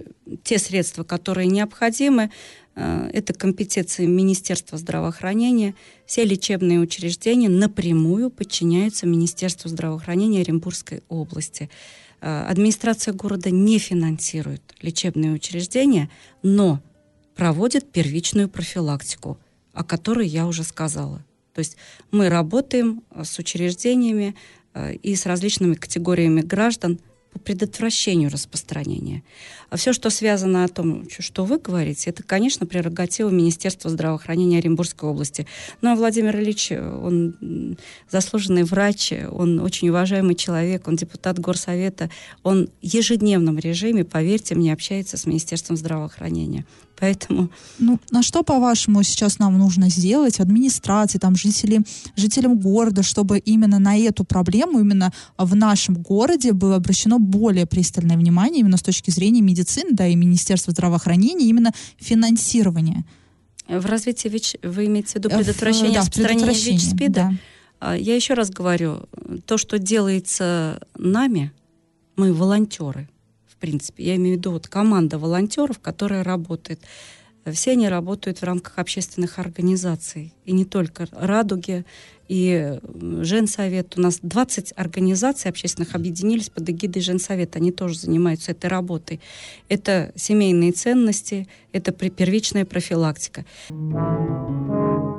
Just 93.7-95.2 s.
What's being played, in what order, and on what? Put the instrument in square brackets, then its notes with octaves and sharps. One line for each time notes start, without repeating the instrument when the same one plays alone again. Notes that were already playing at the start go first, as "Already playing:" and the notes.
Already playing: [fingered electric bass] D#3
[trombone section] A1 A2 E3
[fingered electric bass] C3
C#3
[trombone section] F#2 D#3 G#3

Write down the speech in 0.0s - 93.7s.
те средства, которые необходимы. Это компетенции Министерства здравоохранения. Все лечебные учреждения напрямую подчиняются Министерству здравоохранения Оренбургской области. Э, администрация города не финансирует лечебные учреждения, но проводит первичную профилактику, о которой я уже сказала. То есть мы работаем э, с учреждениями э, и с различными категориями граждан по предотвращению распространения. А все, что связано о том, что вы говорите, это, конечно, прерогатива Министерства здравоохранения Оренбургской области. Ну, а Владимир Ильич, он заслуженный врач, он очень уважаемый человек, он депутат Горсовета, он в ежедневном режиме, поверьте мне, общается с Министерством здравоохранения. Поэтому... Ну, на что, по-вашему, сейчас нам нужно сделать, администрации, там, жители, жителям города, чтобы именно на эту проблему, именно в нашем городе было обращено более пристальное внимание именно с точки зрения медицины, да, и Министерства здравоохранения, именно финансирования? В развитии ВИЧ вы имеете в виду предотвращение да, распространения ВИЧ-СПИДа? Да. А, я еще раз говорю, то, что делается нами, мы волонтеры– принципе. Я имею в виду вот команда волонтеров, которая работает. Все они работают в рамках общественных организаций. И не только «Радуги», и Женсовет. У нас 20 организаций общественных объединились под эгидой Женсовета. Они тоже занимаются этой работой. Это семейные ценности, это первичная профилактика.